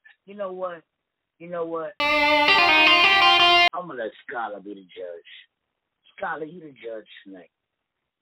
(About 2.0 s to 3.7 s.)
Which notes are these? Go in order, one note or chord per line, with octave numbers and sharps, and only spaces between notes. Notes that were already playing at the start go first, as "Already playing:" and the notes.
Already playing: D4
G4
F4
D#4
F4
G4
F4
F4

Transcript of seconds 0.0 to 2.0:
You know what? You know what?